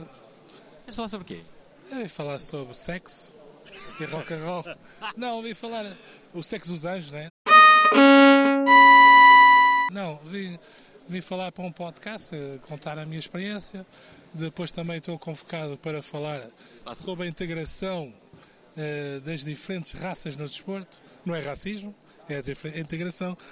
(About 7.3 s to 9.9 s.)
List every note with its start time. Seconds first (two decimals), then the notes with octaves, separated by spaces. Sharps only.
7.48 D#5
7.94 C#4
8.68 B5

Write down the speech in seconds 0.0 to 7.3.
Vieste falar sobre o quê? Eu vim falar sobre sexo e rock and roll. Não, vim falar o sexo dos anjos, né?